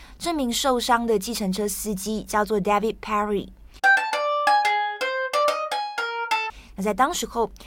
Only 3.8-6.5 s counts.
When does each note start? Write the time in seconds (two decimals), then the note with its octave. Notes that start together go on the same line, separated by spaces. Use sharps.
3.84 G5
3.97 A5
4.13 D5
4.47 G#5
4.65 G#4
5.01 C5
5.33 D5
5.48 D#5
5.72 G#5
5.98 A#4
6.31 A4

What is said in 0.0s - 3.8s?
这名受伤的计程车司机叫做 David Perry。